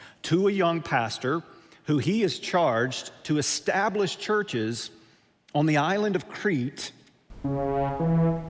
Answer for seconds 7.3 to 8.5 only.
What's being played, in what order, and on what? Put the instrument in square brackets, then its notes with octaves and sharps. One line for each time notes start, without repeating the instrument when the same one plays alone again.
[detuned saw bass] C#3
E3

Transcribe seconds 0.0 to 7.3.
to a young pastor who he is charged to establish churches on the island of Crete,